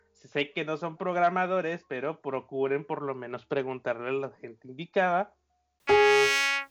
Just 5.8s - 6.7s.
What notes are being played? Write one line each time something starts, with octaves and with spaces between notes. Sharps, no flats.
C#4 G#4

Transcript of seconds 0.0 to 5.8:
sé que no son programadores, pero procuren por lo menos preguntarle a la gente indicada